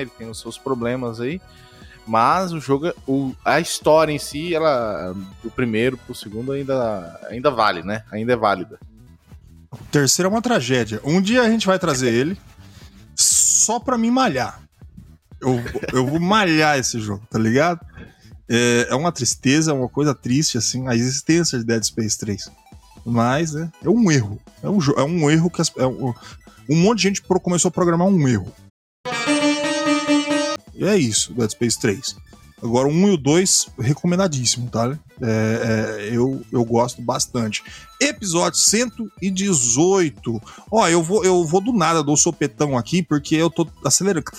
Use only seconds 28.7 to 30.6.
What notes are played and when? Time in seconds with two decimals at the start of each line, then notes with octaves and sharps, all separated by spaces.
29.05 B3
29.12 A#3
29.26 D4
29.41 D4
29.64 D#4
29.86 D4
30.07 D4
30.30 D#4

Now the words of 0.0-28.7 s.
Ele tem os seus problemas aí. Mas o jogo, o, a história em si, ela do primeiro pro segundo ainda, ainda vale, né? Ainda é válida. O terceiro é uma tragédia. Um dia a gente vai trazer ele só pra me malhar. Eu, eu vou malhar esse jogo, tá ligado? É, é uma tristeza, é uma coisa triste, assim, a existência de Dead Space 3. Mas, né, é um erro. É um, é um erro que as- é um, um monte de gente começou a programar um erro.